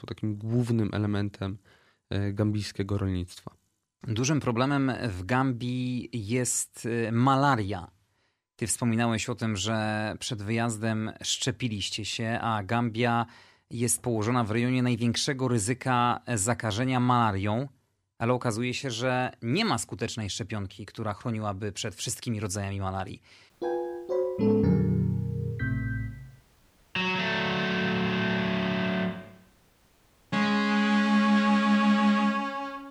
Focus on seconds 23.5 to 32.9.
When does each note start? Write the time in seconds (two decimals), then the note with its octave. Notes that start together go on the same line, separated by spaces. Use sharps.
23.62 F4 B4 G5 G#5
24.09 F#4 C5 C#5 B5
24.38 A2 G#3 B3 C#4 A4
24.63 F2 A#2 D3 F#3 G#4 A#4
25.59 A1 A2 C3 G6 B6
26.96 F#3
27.16 F#3 A3
30.33 G#3 C#4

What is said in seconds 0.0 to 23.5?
takim głównym elementem e, gambijskiego rolnictwa. Dużym problemem w Gambii jest e, malaria. Ty wspominałeś o tym, że przed wyjazdem szczepiliście się, a Gambia jest położona w rejonie największego ryzyka zakażenia malarią, ale okazuje się, że nie ma skutecznej szczepionki, która chroniłaby przed wszystkimi rodzajami malarii.